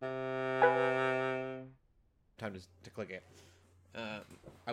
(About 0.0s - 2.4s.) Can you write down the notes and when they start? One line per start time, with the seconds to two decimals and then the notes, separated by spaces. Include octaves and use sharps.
0.02 C3
0.62 B4 G#5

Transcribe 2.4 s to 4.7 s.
time to, to click it. Um, I